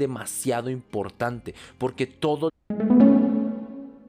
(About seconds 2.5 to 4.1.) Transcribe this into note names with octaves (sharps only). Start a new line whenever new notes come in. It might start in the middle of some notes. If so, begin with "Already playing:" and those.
G#3
A3
B3
A3 C#4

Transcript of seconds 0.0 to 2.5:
demasiado importante porque todos